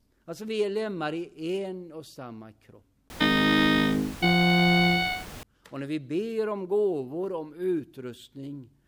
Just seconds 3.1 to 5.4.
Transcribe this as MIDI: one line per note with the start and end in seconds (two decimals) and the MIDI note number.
3.20 4.09 32
3.20 3.93 63
4.23 5.03 53
4.23 5.19 78